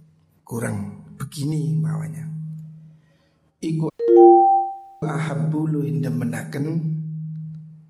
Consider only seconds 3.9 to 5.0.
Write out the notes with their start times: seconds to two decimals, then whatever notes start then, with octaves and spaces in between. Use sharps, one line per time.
3.99 A#4
4.08 F4
4.16 G5